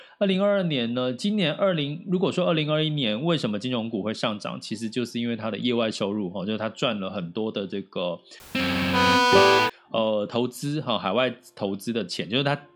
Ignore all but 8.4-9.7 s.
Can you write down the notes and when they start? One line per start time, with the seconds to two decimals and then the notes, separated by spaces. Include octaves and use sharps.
8.55 F#2 C4
8.94 B3
9.33 E4 G4 A4 D5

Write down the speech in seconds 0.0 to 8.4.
二零二二年呢，今年二零如果说二零二一年为什么金融股会上涨，其实就是因为它的业外收入哈，就是它赚了很多的这个